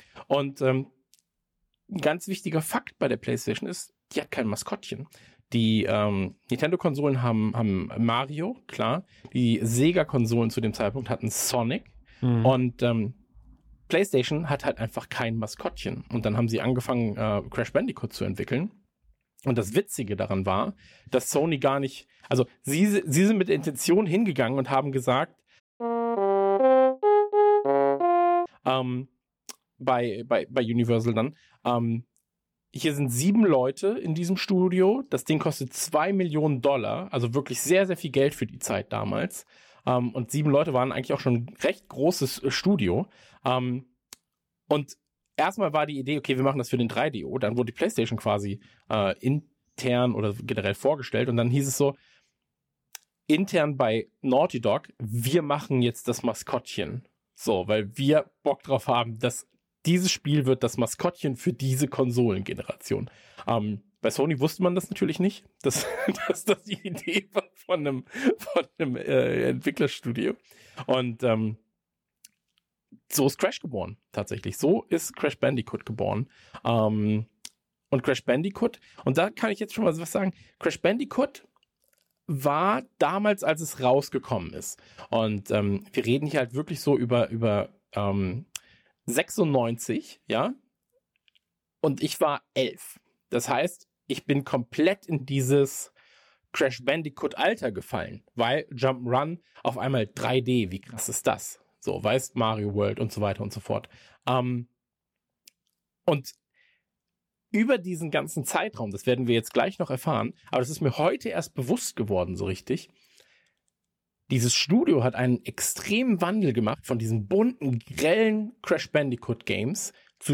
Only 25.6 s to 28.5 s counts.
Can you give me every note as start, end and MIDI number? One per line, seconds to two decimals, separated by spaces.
25.81 26.12 58
26.17 26.55 55
26.59 26.88 60
27.03 27.22 68
27.33 27.57 68
27.65 27.93 49
28.00 28.43 65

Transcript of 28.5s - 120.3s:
ähm, bei, bei, bei Universal dann, ähm, hier sind sieben Leute in diesem Studio. Das Ding kostet zwei Millionen Dollar, also wirklich sehr, sehr viel Geld für die Zeit damals. Ähm, und sieben Leute waren eigentlich auch schon ein recht großes äh, Studio. Ähm, und erstmal war die Idee, okay, wir machen das für den 3DO. Dann wurde die PlayStation quasi äh, intern oder generell vorgestellt. Und dann hieß es so, intern bei Naughty Dog, wir machen jetzt das Maskottchen. So, weil wir Bock drauf haben, dass dieses Spiel wird das Maskottchen für diese Konsolengeneration. Ähm, bei Sony wusste man das natürlich nicht, dass, dass das die Idee war von einem, von einem äh, Entwicklerstudio. Und ähm, so ist Crash geboren, tatsächlich. So ist Crash Bandicoot geboren. Ähm, und Crash Bandicoot, und da kann ich jetzt schon mal was sagen, Crash Bandicoot war damals, als es rausgekommen ist. Und ähm, wir reden hier halt wirklich so über, über ähm, 96, ja. Und ich war elf. Das heißt, ich bin komplett in dieses Crash Bandicoot Alter gefallen, weil Jump'n'Run auf einmal 3D, wie krass ist das? So, weißt Mario World und so weiter und so fort. Ähm, und über diesen ganzen Zeitraum, das werden wir jetzt gleich noch erfahren, aber das ist mir heute erst bewusst geworden, so richtig. Dieses Studio hat einen extremen Wandel gemacht von diesen bunten, grellen Crash Bandicoot Games zu